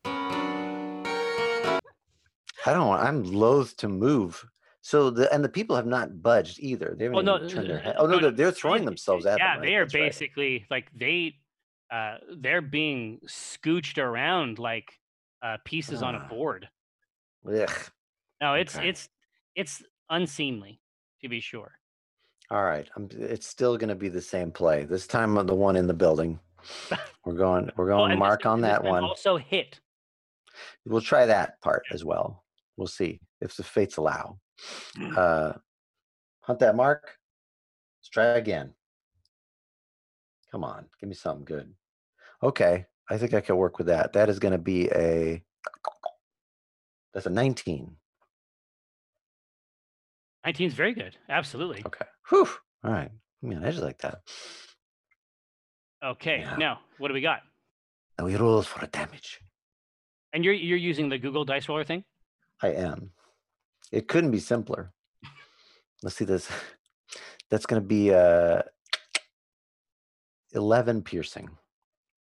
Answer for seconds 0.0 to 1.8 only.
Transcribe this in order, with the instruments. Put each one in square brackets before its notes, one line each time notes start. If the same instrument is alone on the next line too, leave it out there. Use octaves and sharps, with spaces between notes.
[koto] B3 C#4 A#4
F#3 D4
[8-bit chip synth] A#4 C#7 [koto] C#5 G5
[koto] A#3
[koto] A3 C#4 E4 [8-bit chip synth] F#4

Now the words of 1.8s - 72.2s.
I don't want. I'm loath to move. So the and the people have not budged either. They haven't Well, no, even turned their uh, head. Oh no, no, they're, they're throwing themselves at yeah, them. right? they are That's right. basically like they uh they're being scooched around like uh pieces on a Ah. board. Ugh. No, it's Okay. it's it's unseemly to be sure. All right, I'm, it's still going to be the same play. This time on the one in the building. We're going. We're going and mark this- on that one one. Also hit. We'll try that part as well. We'll see if the fates allow. Uh, hunt that mark. Let's try again. Come on, give me something good. Okay, I think I can work with that. That is going to be a. That's a 19. 19 is very good. Absolutely. Okay. Whew. All right. Man, I just like that. Okay. Yeah. Now, what do we got? Now we roll for a damage. And you're you're using the Google Dice Roller thing? I am. It couldn't be simpler. Let's see this. That's going to be uh, 11 piercing.